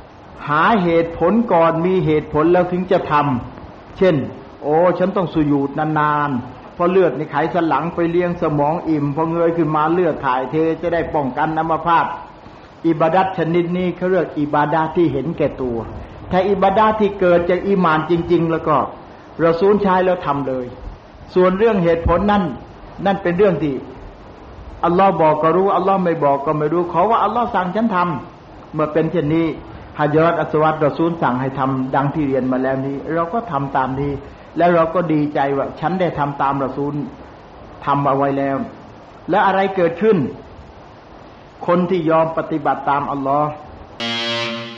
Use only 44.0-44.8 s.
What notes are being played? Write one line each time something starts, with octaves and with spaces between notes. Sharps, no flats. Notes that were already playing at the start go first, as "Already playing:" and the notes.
Already playing: A#2